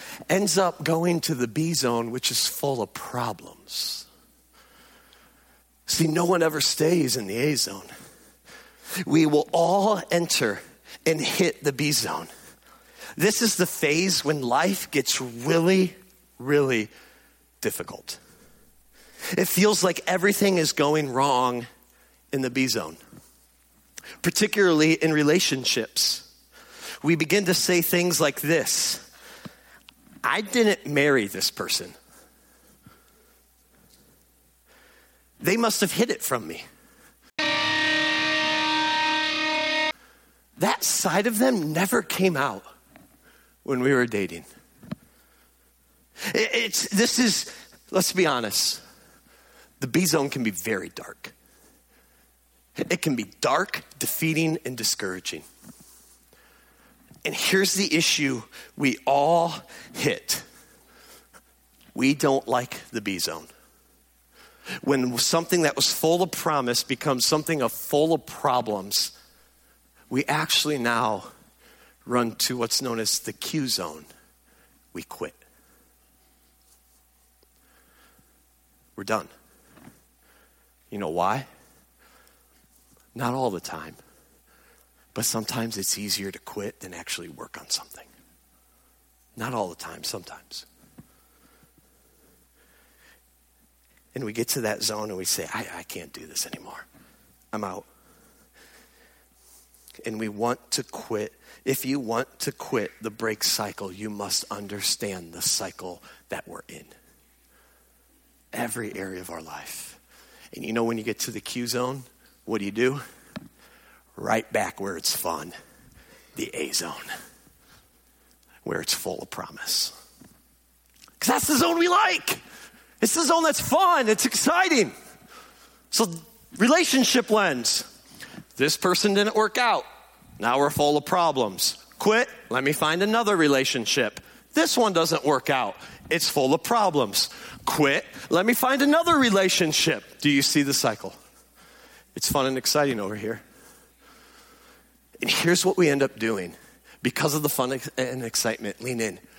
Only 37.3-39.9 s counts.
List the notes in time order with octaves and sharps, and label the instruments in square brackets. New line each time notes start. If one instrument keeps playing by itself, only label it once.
[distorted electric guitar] D#4 D5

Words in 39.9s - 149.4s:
That side of them never came out when we were dating. It's, this is, let's be honest, the B zone can be very dark. It can be dark, defeating, and discouraging. And here's the issue we all hit we don't like the B zone. When something that was full of promise becomes something of full of problems, we actually now run to what's known as the Q zone. We quit. We're done. You know why? Not all the time. But sometimes it's easier to quit than actually work on something. Not all the time, sometimes. And we get to that zone and we say, I, I can't do this anymore. I'm out. And we want to quit. If you want to quit the break cycle, you must understand the cycle that we're in. Every area of our life. And you know, when you get to the Q zone, what do you do? Right back where it's fun the A zone, where it's full of promise. Because that's the zone we like. It's the zone that's fun, it's exciting. So, relationship lens. This person didn't work out. Now we're full of problems. Quit, let me find another relationship. This one doesn't work out. It's full of problems. Quit, let me find another relationship. Do you see the cycle? It's fun and exciting over here. And here's what we end up doing because of the fun and excitement, lean in.